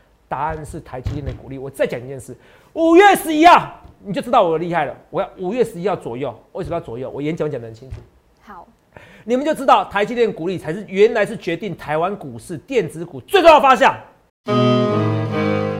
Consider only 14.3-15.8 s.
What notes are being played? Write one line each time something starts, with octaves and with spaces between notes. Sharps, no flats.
B2 G#3
A2 D#3
G#2 D#3